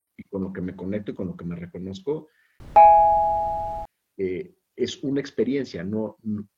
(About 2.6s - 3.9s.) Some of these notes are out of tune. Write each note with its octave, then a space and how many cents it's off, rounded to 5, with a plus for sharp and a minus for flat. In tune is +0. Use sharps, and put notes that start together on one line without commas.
E5 +0 G#5 +0